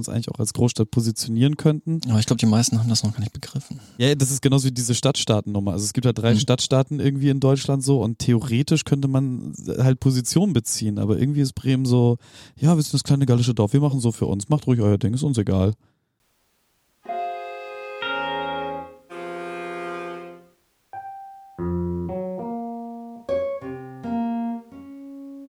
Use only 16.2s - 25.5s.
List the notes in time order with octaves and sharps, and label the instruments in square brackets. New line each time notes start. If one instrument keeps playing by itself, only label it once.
[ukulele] F#4 F5 [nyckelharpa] G#4 C5
[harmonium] E2 C#4 [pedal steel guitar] A#4
[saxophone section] E2 C3 F3
[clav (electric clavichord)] G5
F2
F#3
A#3
[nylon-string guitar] C#5
C3
A#3
C#4